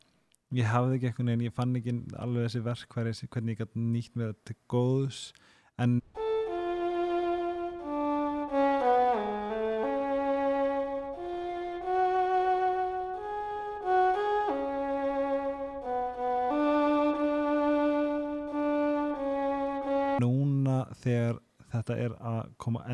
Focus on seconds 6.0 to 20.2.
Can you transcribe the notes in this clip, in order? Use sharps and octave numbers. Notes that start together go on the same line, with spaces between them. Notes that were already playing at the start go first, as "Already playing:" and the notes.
A4
F4
D4
C#4
B3
G#3
A3
C#4
F4
F#4
G#4
F#4
G#4
C#4
B3
B3
D4
D4
D4
C#4
C#4